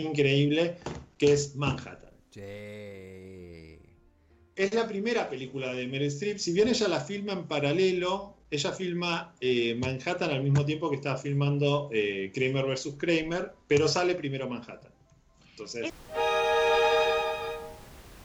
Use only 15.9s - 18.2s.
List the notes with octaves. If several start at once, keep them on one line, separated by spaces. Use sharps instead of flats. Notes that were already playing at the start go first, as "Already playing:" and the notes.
G4 A#4 D#5 G#5 D#6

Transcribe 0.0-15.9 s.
increíble, que es Manhattan. Es la primera película de Meryl Streep. Si bien ella la filma en paralelo, ella filma eh, Manhattan al mismo tiempo que está filmando eh, Kramer vs. Kramer, pero sale primero Manhattan. ¿Es